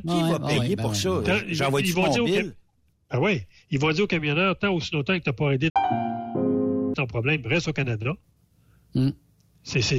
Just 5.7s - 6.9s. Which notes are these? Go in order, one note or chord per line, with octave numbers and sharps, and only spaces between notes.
G5
F#5
A#2 F5
F3 G#3 C4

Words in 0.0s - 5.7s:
Qui va payer pour ben ça? J'envoie du Ah oui, ils vont dire aux camionneurs, tant aussi longtemps que tu n'as pas aidé